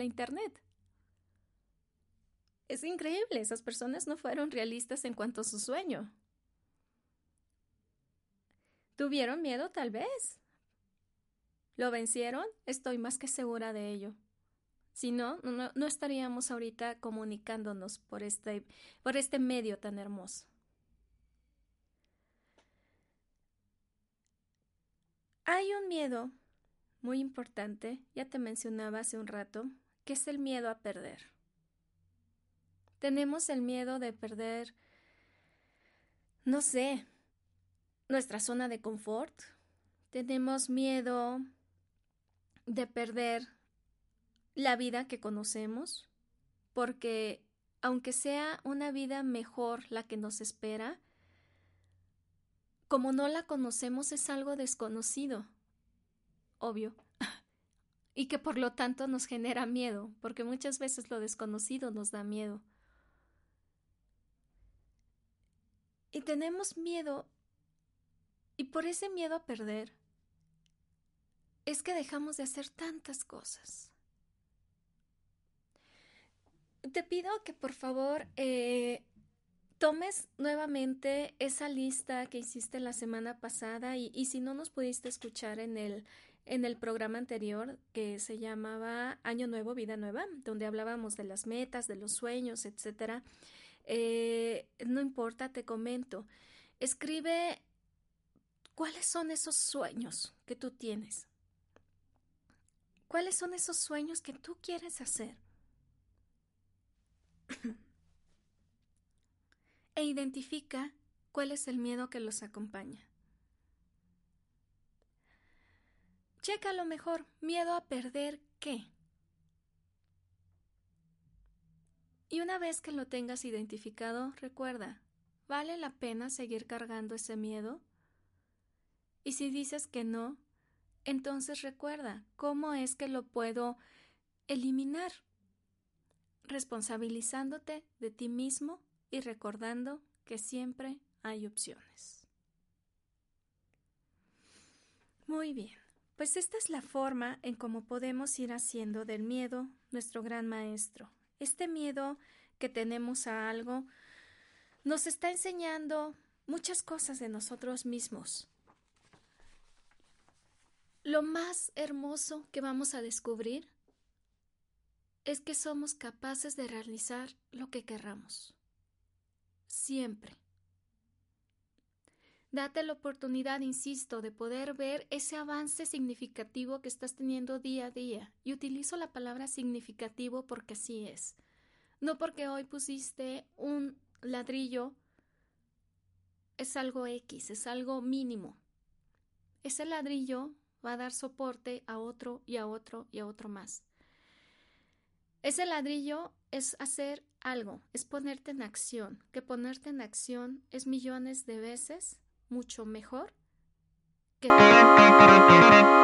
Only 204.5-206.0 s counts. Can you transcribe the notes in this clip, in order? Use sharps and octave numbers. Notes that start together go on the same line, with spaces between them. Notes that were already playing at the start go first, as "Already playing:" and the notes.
Already playing: C#4 F4 G#4 D#5
G#3
A#3
G#3
G#3
G3
F3
A#3
G#3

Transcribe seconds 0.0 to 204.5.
Internet? Es increíble, esas personas no fueron realistas en cuanto a su sueño. ¿Tuvieron miedo tal vez? ¿Lo vencieron? Estoy más que segura de ello. Si no, no, estaríamos ahorita comunicándonos por este, por este medio tan hermoso. Hay un miedo muy importante, ya te mencionaba hace un rato, que es el miedo a perder. Tenemos el miedo de perder, no sé, nuestra zona de confort. Tenemos miedo de perder la vida que conocemos, porque aunque sea una vida mejor la que nos espera, como no la conocemos es algo desconocido, obvio, y que por lo tanto nos genera miedo, porque muchas veces lo desconocido nos da miedo. Y tenemos miedo, y por ese miedo a perder, es que dejamos de hacer tantas cosas. Te pido que por favor eh, tomes nuevamente esa lista que hiciste la semana pasada y, si no nos pudiste escuchar en el, en el programa anterior que se llamaba Año Nuevo, Vida Nueva, donde hablábamos de las metas, de los sueños, etcétera. Eh, no importa, te comento. Escribe cuáles son esos sueños que tú tienes. ¿Cuáles son esos sueños que tú quieres hacer? e identifica cuál es el miedo que los acompaña. Checa lo mejor, miedo a perder qué. Y una vez que lo tengas identificado, recuerda, ¿vale la pena seguir cargando ese miedo? Y si dices que no, entonces recuerda cómo es que lo puedo eliminar, responsabilizándote de ti mismo y recordando que siempre hay opciones. Muy bien, pues esta es la forma en cómo podemos ir haciendo del miedo nuestro gran maestro. Este miedo que tenemos a algo nos está enseñando muchas cosas de nosotros mismos. Lo más hermoso que vamos a descubrir es que somos capaces de realizar lo que querramos siempre. Date la oportunidad, insisto, de poder ver ese avance significativo que estás teniendo día a día. Y utilizo la palabra significativo porque así es. No porque hoy pusiste un ladrillo es algo X, es algo mínimo. Ese ladrillo va a dar soporte a otro y a otro y a otro más. Ese ladrillo es hacer algo, es ponerte en acción, que ponerte en acción es millones de veces mucho mejor que